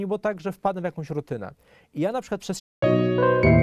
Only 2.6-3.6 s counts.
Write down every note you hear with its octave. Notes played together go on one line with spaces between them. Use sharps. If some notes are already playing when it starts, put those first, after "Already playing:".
B1 F#3 C#5 D#5
B4 C5
D#2 A2 G4 E5 C7 C#7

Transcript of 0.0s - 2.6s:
nie było tak, że wpadnę w jakąś rutynę. I ja na przykład przez